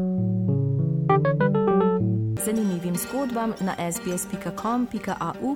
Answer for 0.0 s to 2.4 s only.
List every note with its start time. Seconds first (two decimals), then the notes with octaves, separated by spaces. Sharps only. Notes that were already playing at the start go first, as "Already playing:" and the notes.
Already playing: F#3
0.18 A2
0.48 C#3
0.79 E3
1.10 D3 G4
1.25 C#5
1.40 G3 B4
1.55 A4
1.67 F#3 G4
1.80 A4
2.00 A2